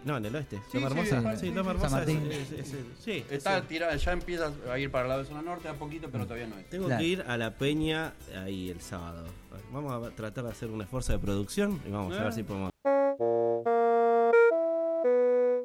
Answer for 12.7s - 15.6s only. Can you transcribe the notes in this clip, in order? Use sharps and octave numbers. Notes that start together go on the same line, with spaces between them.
C#4
A#2
A#3
A#4
E4
B3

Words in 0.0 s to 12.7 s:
No, en el oeste. Sí, Loma sí, Hermosa. sí, Sí, sí, Loma. Hermosa. San Martín. es- es- es- sí, Está es- tirada, ya empieza a ir para el lado de zona norte a poquito, pero todavía no es. Tengo Claro. que ir a la peña ahí el sábado. Vamos a tratar de hacer un esfuerzo de producción y vamos a ver si podemos.